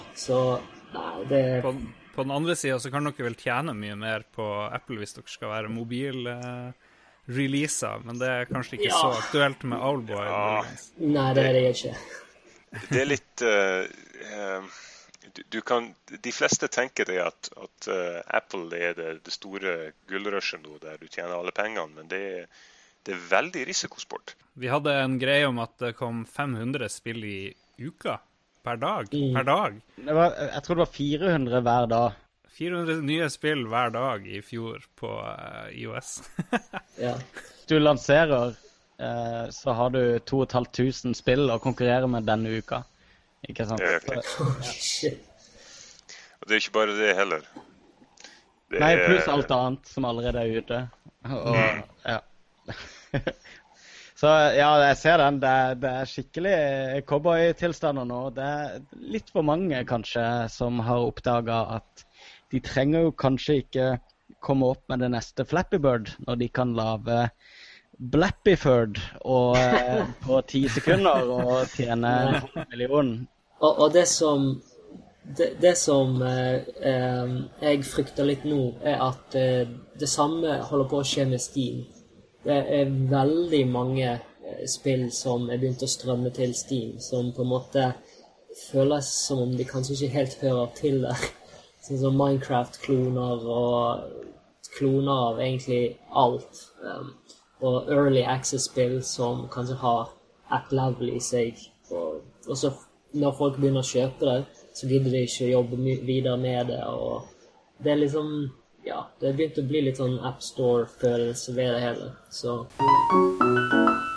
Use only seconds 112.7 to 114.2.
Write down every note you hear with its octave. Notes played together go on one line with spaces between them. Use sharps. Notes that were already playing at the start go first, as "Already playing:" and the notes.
C#3 A#5
B5
A#5
F#3 C#4 C#6
B2 E6
F#6
A#3 C#4 E4 F#6
E6